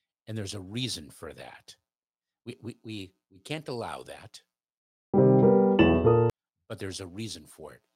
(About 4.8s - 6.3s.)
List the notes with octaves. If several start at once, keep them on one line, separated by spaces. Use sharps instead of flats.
C3 D#3 G3
G3 B3 A#4
B1 E2 E4 A6 E7 F#7
A#2 A4 A#4 D#6